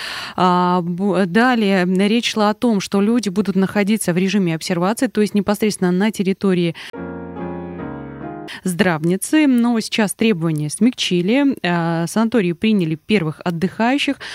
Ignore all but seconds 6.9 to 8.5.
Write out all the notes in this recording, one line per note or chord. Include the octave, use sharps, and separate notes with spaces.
F2 F3 A#3 C#4 A#4
F2 F3 G#3 C#4 G#4
C#2 C#3 A#3 D#4
D#3 G#3 F4 G#4